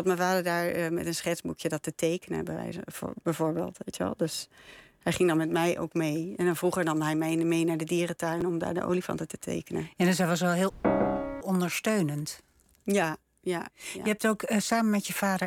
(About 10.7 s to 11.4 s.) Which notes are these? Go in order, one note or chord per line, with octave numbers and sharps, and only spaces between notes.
C2 C#4 D#4
C2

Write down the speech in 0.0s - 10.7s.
mijn vader daar eh, met een schetsboekje dat te tekenen, bij wijze- voor- bijvoorbeeld. Weet je wel. Dus hij ging dan met mij ook mee. En dan vroeger nam hij mij mee naar de dierentuin om daar de olifanten te tekenen. En dus hij was wel heel